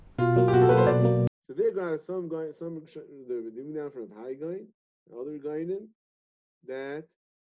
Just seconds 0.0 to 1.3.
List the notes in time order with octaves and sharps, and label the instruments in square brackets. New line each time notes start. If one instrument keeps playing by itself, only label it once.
[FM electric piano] B2 [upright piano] F4
[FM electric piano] F#3 A#3
[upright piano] G4
[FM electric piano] B2 [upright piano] F#4
[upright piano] A4
[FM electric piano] F#3 A#3 [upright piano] B4
[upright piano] C5
[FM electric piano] B2 [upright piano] D5
[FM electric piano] F#3 A#3